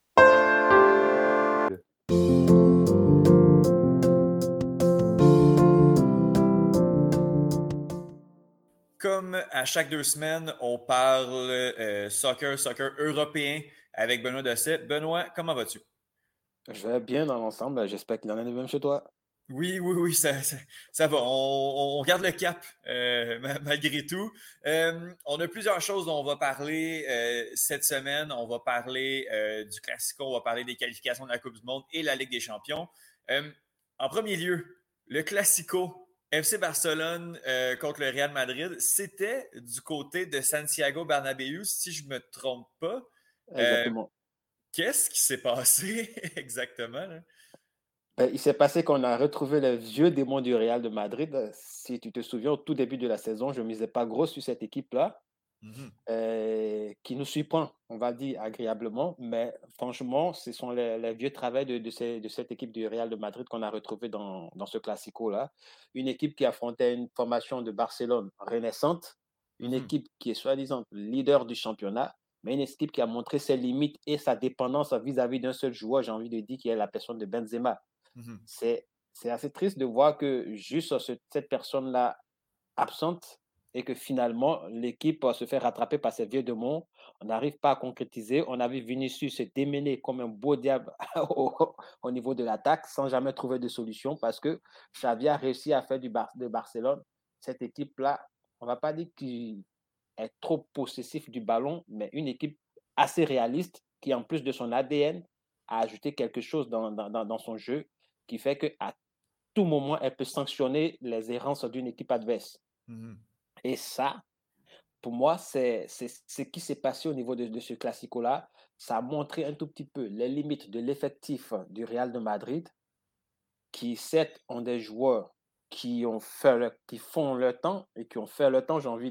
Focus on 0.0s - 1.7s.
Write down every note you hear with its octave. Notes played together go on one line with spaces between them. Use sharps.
A3 D4 F4 C5
G4